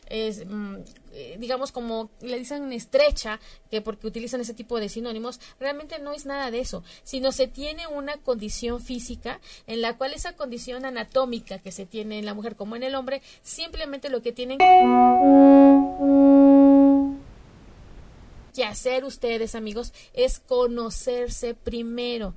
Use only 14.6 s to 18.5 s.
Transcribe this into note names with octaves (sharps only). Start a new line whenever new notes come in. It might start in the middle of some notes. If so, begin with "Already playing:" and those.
Already playing: F#4
B3
C#4
C#4